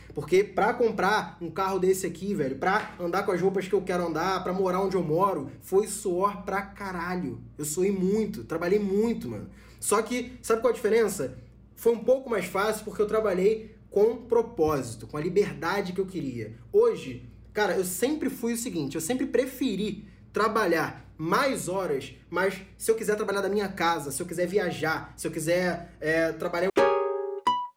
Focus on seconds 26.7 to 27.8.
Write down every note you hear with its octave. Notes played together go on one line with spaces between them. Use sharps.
G4 G#4 A#4 C#5 G#5
B5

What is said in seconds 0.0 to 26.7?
Porque pra comprar um carro desse aqui, velho, pra andar com as roupas que eu quero andar, pra morar onde eu moro, foi suor pra caralho. Eu suei muito, trabalhei muito, mano. Só que, sabe qual a diferença? Foi um pouco mais fácil porque eu trabalhei com propósito, com a liberdade que eu queria. Hoje, cara, eu sempre fui o seguinte, eu sempre preferi trabalhar mais horas, mas se eu quiser trabalhar da minha casa, se eu quiser viajar, se eu quiser é, trabalhar